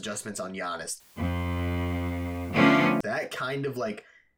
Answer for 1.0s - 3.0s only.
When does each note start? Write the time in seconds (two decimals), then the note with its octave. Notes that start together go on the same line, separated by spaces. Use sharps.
1.17 F2
2.54 D3 F3 A3 B3 C#4 D4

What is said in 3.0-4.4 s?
That kind of like,